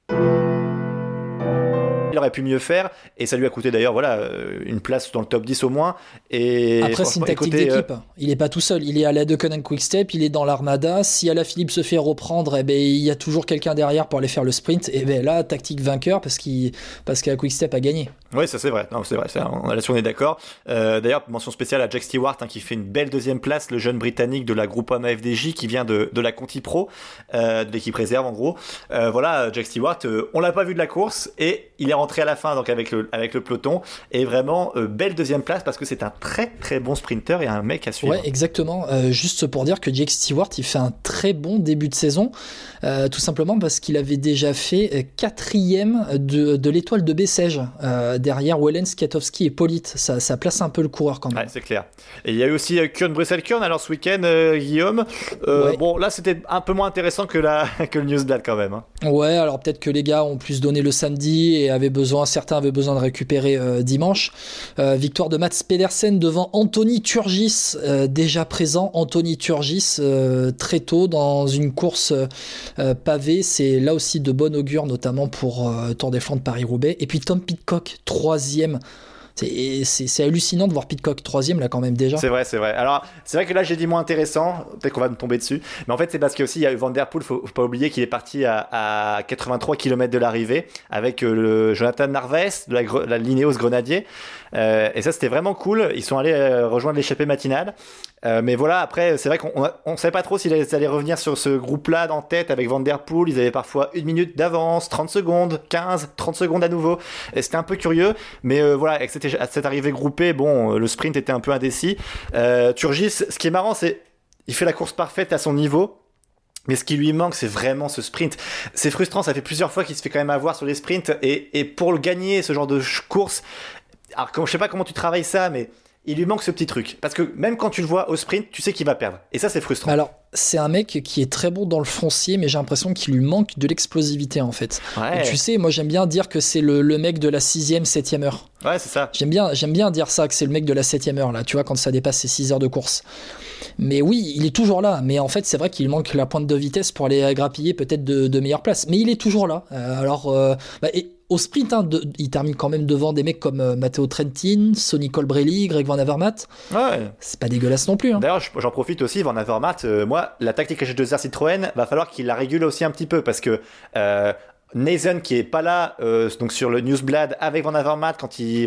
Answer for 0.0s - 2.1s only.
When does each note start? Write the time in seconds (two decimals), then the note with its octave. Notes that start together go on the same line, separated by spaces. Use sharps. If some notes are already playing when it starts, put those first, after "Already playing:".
0.09 C3 F3 A3 B4
1.40 C3 E3 B3 D5
1.73 C5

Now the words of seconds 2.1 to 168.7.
il aurait pu mieux faire et ça lui a coûté d'ailleurs, voilà, une place dans le top 10 au moins. Et après, c'est une tactique d'équipe. Il est pas tout seul. Il est à la Quick Quickstep, il est dans l'armada. Si à la Philippe se fait reprendre, eh ben il y a toujours quelqu'un derrière pour aller faire le sprint. Et ben là, tactique vainqueur parce qu'il parce qu'à Quickstep a gagné. Oui, ça c'est vrai. Non, c'est vrai. On, là-dessus on est d'accord. Euh, D'ailleurs, mention spéciale à Jack Stewart hein, qui fait une belle deuxième place, le jeune britannique de la Groupama FDJ qui vient de, de la Conti Pro, euh, de l'équipe réserve en gros. Euh, voilà, Jack Stewart, on l'a pas vu de la course et il est rentré à la fin donc avec le avec le peloton et vraiment belle deuxième place parce que c'est un très très bon sprinter et un mec à suivre. Ouais, exactement. Juste pour dire que Jack Stewart, il fait un très bon début de saison, tout simplement parce qu'il avait déjà fait quatrième de, de l'étoile de Bessèges derrière Wellens, Katowski et Polite. Ça, ça, place un peu le coureur quand même. Ouais, c'est clair. Et il y a eu aussi euh, Kurn Bruxelles-Kurn alors ce week-end, euh, Guillaume. Euh, Bon, là c'était un peu moins intéressant que, la, que le Newsblad quand même. Hein. Ouais, alors peut-être que les gars ont plus donné le samedi et avaient besoin, certains avaient besoin de récupérer euh, dimanche. Euh, victoire de Mats Pedersen devant Anthony Turgis, déjà présent. Anthony Turgis très tôt dans une course pavée. C'est là aussi de bon augure, notamment pour Tour des Paris-Roubaix. Et puis Tom Pitcock, troisième. C'est hallucinant de voir Pitcock troisième là quand même déjà. C'est vrai, c'est vrai. Alors c'est vrai que là j'ai dit moins intéressant, peut-être qu'on va me tomber dessus, mais en fait c'est parce qu'il y a eu Van Der Poel, faut, faut pas oublier qu'il est parti à, 83 km de l'arrivée avec euh, le Jonathan Narvaez de la, la Lineos Grenadier, euh, et ça c'était vraiment cool. Ils sont allés euh, rejoindre l'échappée matinale euh, mais voilà, après, c'est vrai qu'on on, savait pas trop s'ils allaient revenir sur ce groupe-là en tête avec Van Der Poel. Ils avaient parfois une minute d'avance, 30 secondes, 15, 30 secondes à nouveau. Et c'était un peu curieux. Mais euh, voilà, avec cette, cette, arrivée groupée, bon, le sprint était un peu indécis. Euh, Turgis, ce qui est marrant, c'est il fait la course parfaite à son niveau. Mais ce qui lui manque, c'est vraiment ce sprint. C'est frustrant, ça fait plusieurs fois qu'il se fait quand même avoir sur les sprints. Et, et pour le gagner, ce genre de course, alors je sais pas comment tu travailles ça, mais il lui manque ce petit truc. Parce que même quand tu le vois au sprint, tu sais qu'il va perdre. Et ça, c'est frustrant. Alors, c'est un mec qui est très bon dans le foncier, mais j'ai l'impression qu'il lui manque de l'explosivité, en fait. tu sais, moi, j'aime bien dire que c'est le, mec de la sixième, septième heure. Ouais, c'est ça. J'aime bien, j'aime bien dire ça, que c'est le mec de la septième heure, là, tu vois, quand ça dépasse ses 6 heures de course. Mais oui, il est toujours là. Mais en fait, c'est vrai qu'il manque la pointe de vitesse pour aller grappiller peut-être de, de meilleures places. Mais il est toujours là. Euh, alors, euh, bah, et, au sprint, hein, il termine quand même devant des mecs comme euh, Matteo Trentin, Sonny Colbrelli, Greg Van Avermaet. Ouais. C'est pas dégueulasse non plus. Hein. D'ailleurs, j'en profite aussi, Van Avermaet, euh, moi, la tactique H2R Citroën, va falloir qu'il la régule aussi un petit peu parce que euh, Nathan qui est pas là euh, donc sur le Newsblad avec Van Avermaet quand il